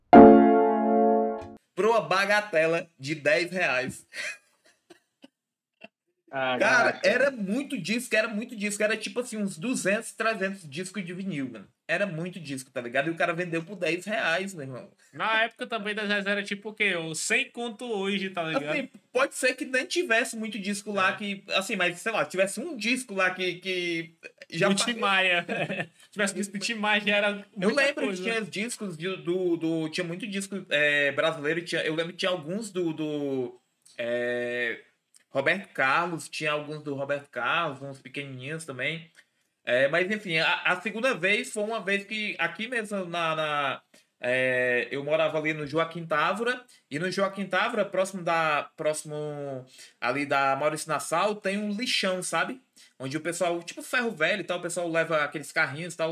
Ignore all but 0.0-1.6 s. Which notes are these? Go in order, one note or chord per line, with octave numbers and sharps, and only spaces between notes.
A3 C#4 F4 C#5 F5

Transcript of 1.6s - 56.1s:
por uma bagatela de 10 reais. Ah, cara, era muito disco, era muito disco. Era tipo assim, uns 200, 300 discos de vinil, mano. Era muito disco, tá ligado? E o cara vendeu por 10 reais, meu irmão. Na época também das reais era tipo o quê? O 100 conto hoje, tá ligado? Assim, pode ser que nem tivesse muito disco lá é. que. Assim, mas sei lá, tivesse um disco lá que. que já o Tim Maia. tivesse disco do Tim Maia já era. Eu lembro coisa. que tinha discos do, do, do. Tinha muito disco é, brasileiro. Tinha, eu lembro que tinha alguns do. do é, Roberto Carlos, tinha alguns do Roberto Carlos, uns pequenininhos também. É, mas enfim, a, a, segunda vez foi uma vez que aqui mesmo na. na é, eu morava ali no Joaquim Távora, e no Joaquim Távora, próximo da. próximo ali da Maurício Nassau, tem um lixão, sabe? Onde o pessoal, tipo ferro velho e tal, o pessoal leva aqueles carrinhos e tal,